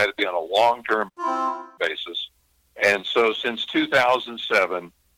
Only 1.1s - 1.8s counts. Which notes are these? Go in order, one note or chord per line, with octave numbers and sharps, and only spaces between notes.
C4 E4 F4